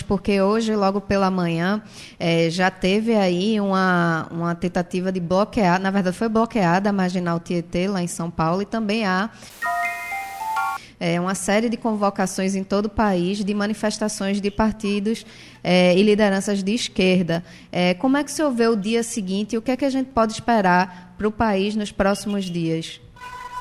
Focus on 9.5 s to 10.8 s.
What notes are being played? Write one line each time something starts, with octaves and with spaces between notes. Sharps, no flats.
F5 B5 D#6 F6 A#6
C7 D#7
G5
A5
G5 A#5 C#6 F6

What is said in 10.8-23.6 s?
é, uma série de convocações em todo o país de manifestações de partidos é, e lideranças de esquerda. É, como é que o senhor vê o dia seguinte e o que é que a gente pode esperar para o país nos próximos dias?